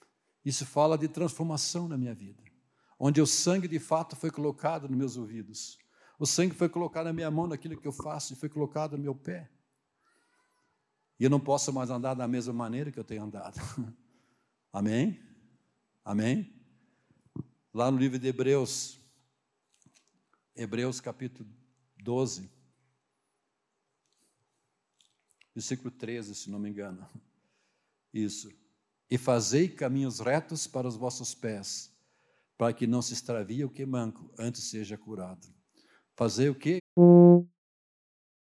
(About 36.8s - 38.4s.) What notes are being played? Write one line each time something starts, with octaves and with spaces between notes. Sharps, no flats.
F3